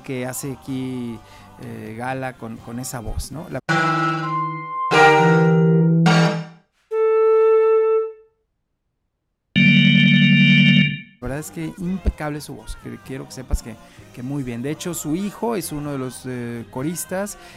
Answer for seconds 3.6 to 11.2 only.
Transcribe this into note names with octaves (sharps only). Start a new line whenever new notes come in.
D#3 E6
C6
D3 G4 A#4
E3
G3
A4
D3 F#3 G3 A#3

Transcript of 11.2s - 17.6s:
verdad es que impecable su voz, que quiero que sepas que, que muy bien. De hecho, su hijo es uno de los eh, coristas